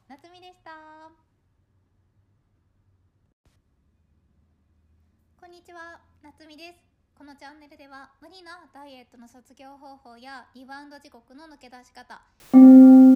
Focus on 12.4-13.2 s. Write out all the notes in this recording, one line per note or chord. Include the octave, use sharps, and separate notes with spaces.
C4